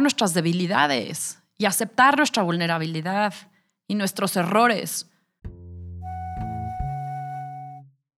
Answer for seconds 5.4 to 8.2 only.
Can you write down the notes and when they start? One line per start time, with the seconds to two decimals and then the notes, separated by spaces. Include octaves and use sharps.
5.45 F2
6.03 F#5
6.37 E2 A2
6.80 C#3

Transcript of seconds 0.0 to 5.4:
nuestras debilidades y aceptar nuestra vulnerabilidad y nuestros errores